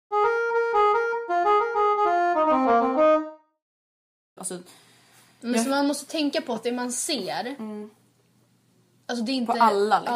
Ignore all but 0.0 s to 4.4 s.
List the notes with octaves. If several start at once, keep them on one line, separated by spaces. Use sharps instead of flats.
G#4
A#4
A#4
G#4
A#4
F4
G#4
A#4
G#4
G#4
F4
D#4
D#4
C4
A#3
C4
D#4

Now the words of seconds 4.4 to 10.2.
Alltså, Men Jag- så man måste tänka på att det man ser... Alltså det är inte, På alla, liksom.